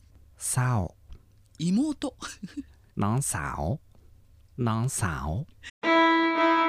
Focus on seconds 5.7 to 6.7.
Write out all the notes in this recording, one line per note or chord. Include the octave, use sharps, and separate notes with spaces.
E4
D#4 E4